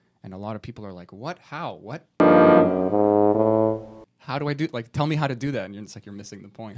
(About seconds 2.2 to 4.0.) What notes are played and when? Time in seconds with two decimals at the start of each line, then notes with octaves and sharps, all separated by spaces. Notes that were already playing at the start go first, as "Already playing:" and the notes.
Already playing: G2 D3 F3 A#3 D#4
2.45 F#2
2.90 G#2
3.35 A2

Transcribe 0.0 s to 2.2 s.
and a lot of people are like, "What? How? What?